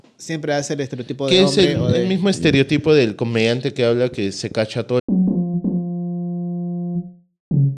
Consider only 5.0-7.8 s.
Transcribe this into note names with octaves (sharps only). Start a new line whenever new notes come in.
F#3
F3
F3
C#3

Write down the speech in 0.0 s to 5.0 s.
siempre hace el estereotipo de Que es hombre. el, o de- el mismo estereotipo del comediante que habla que se cacha a todo